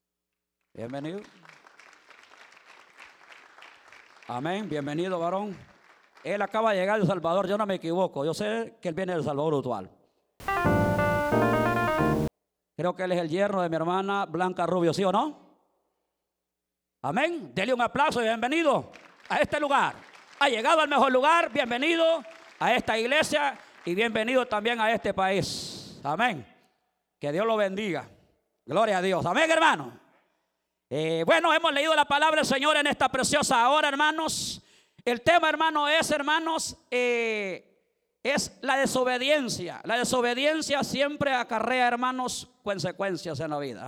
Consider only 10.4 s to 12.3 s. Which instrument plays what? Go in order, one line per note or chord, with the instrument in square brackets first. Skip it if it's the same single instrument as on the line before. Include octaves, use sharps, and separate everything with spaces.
[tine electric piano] G4
F4
[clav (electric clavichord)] A1 G2 F3 [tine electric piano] D4
[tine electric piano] D4
[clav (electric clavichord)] A#2 A3 D4 G4 [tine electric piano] D#4
[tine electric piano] F4
D#4
F4
F4
D#4
[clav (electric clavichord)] D2 C3 D#3 [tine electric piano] F4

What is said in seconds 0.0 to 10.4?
Bienvenido. Amén, bienvenido varón. Él acaba de llegar de El Salvador, yo no me equivoco, yo sé que él viene del Salvador actual.